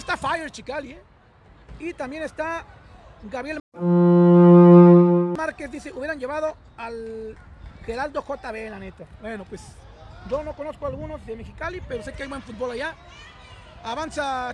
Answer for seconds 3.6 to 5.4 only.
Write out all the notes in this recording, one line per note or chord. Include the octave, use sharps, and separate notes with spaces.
F3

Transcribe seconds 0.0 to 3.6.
está Fire Chicali, ¿eh? Y también está Gabriel